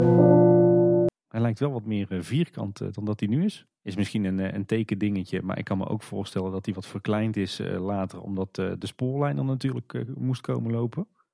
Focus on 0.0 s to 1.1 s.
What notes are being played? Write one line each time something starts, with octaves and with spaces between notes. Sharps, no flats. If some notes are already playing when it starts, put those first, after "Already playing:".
Already playing: B2 F3 B4
D4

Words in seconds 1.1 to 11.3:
Hij lijkt wel wat meer vierkant dan dat hij nu is. Is misschien een, een tekendingetje, maar ik kan me ook voorstellen dat hij wat verkleind is later, omdat de spoorlijn dan natuurlijk moest komen lopen.